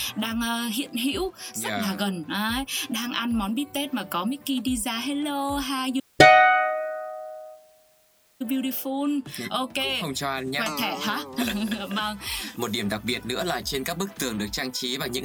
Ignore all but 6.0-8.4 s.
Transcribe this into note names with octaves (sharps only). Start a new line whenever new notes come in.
D#5 F#5